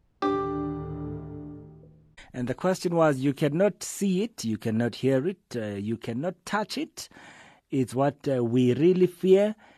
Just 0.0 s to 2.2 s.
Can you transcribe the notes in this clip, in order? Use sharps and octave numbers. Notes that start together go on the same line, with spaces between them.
D2 A2 D#3 D4 G4